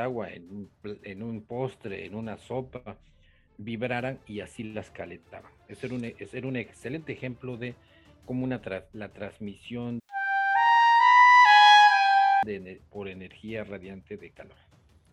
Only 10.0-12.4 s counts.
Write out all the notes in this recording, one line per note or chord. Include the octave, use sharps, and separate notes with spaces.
G5
A#5
B5
G#5
G5